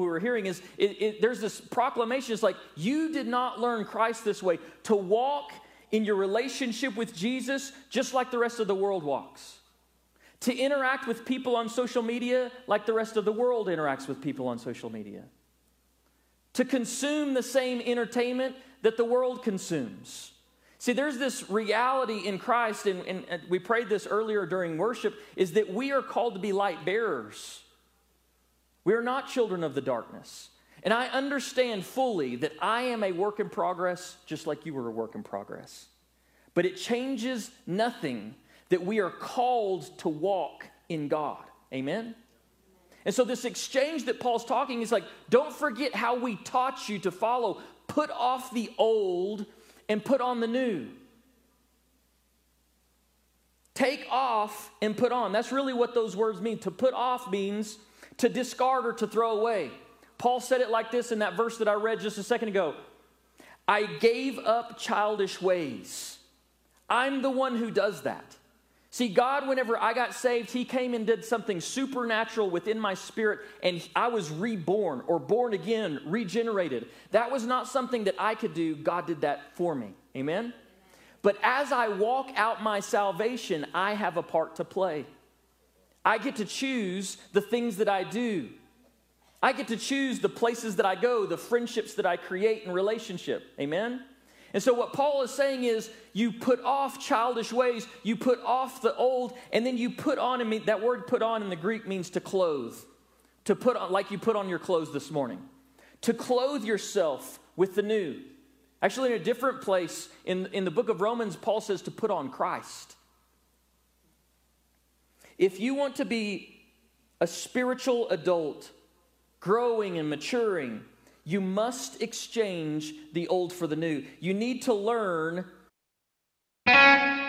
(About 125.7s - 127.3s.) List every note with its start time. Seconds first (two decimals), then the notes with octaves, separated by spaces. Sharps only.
126.68 B3
126.74 C#4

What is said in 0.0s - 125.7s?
who were hearing is it, it, there's this proclamation. It's like, you did not learn Christ this way. To walk in your relationship with Jesus just like the rest of the world walks. To interact with people on social media like the rest of the world interacts with people on social media. To consume the same entertainment that the world consumes. See, there's this reality in Christ, and, and, and, we prayed this earlier during worship, is that we are called to be light bearers. We are not children of the darkness. And I understand fully that I am a work in progress, just like you were a work in progress. But it changes nothing that we are called to walk in God. Amen? And so, this exchange that Paul's talking is like, don't forget how we taught you to follow. Put off the old and put on the new. Take off and put on. That's really what those words mean. To put off means to discard or to throw away. Paul said it like this in that verse that I read just a second ago I gave up childish ways. I'm the one who does that. See, God, whenever I got saved, He came and did something supernatural within my spirit, and I was reborn or born again, regenerated. That was not something that I could do. God did that for me. Amen? But as I walk out my salvation, I have a part to play. I get to choose the things that I do. I get to choose the places that I go, the friendships that I create in relationship. Amen? And so, what Paul is saying is, you put off childish ways, you put off the old, and then you put on, and that word put on in the Greek means to clothe. To put on, like you put on your clothes this morning. To clothe yourself with the new. Actually, in a different place in, in the book of Romans, Paul says to put on Christ. If you want to be a spiritual adult, growing and maturing, you must exchange the old for the new. You need to learn